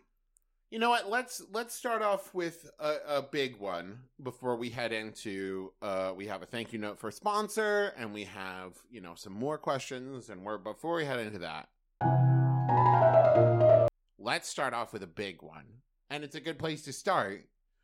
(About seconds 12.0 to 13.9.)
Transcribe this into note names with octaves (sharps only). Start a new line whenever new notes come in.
C3 E3 F#5 G#5
B2 G#5 A#5
A5 B5
G#5 A#5
F5 G5
E5 F#5
D5 E5
D#5 F5
A#2 D#5 F5
D#5
D5 E5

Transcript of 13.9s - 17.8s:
let's start off with a big one, and it's a good place to start